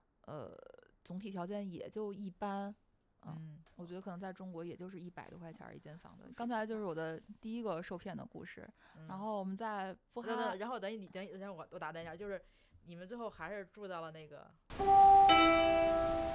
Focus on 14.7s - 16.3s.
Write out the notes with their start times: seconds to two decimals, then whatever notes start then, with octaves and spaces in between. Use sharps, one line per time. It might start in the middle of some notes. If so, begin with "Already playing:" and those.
14.79 G4
15.29 E4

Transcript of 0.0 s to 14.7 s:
呃总体条件也就一般。嗯，嗯，我觉得可能在中国也就是一百多块钱儿一间房子。刚才就是我的第一个受骗的故事，然嗯后我们在布等哈，然后等于你等于，然后我我打断一下，就是你们最后还是住到了那个